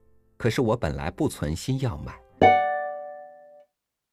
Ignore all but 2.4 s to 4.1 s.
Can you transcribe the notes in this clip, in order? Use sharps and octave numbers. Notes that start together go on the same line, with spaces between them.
D5 F#5